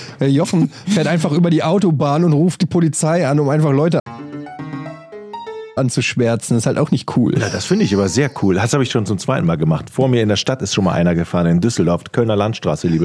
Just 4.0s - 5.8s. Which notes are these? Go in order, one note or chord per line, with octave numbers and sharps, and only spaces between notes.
A#2
D3
D3
F#5
D#3
D#3
E5
G#3
A#5
A4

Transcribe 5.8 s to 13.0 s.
anzuschwärzen. Das ist halt auch nicht cool. Ja, das finde ich aber sehr cool. Das habe ich schon zum zweiten Mal gemacht. Vor mir in der Stadt ist schon mal einer gefahren, in Düsseldorf, Kölner Landstraße, liebe